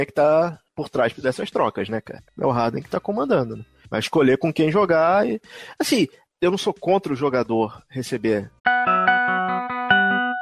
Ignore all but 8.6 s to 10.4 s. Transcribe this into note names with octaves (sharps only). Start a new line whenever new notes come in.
B3 F#5
F#3 E5
B3 F#5
F#3
B3
B3
G3 F#5
B3